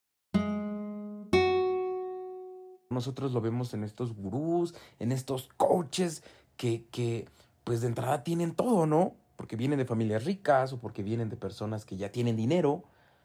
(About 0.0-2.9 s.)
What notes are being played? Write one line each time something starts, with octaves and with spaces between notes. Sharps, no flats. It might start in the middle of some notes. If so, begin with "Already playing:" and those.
G#3
F#4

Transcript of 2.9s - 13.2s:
Nosotros lo vemos en estos gurús, en estos coaches que, que pues de entrada tienen todo, ¿no? Porque vienen de familias ricas o porque vienen de personas que ya tienen dinero.